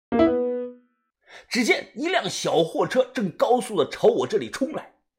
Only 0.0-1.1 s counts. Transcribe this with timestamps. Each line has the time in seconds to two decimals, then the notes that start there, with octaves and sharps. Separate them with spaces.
0.12 A#3
0.19 E4
0.26 B3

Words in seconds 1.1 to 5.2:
只见一辆小货车正高速的朝我这里冲来，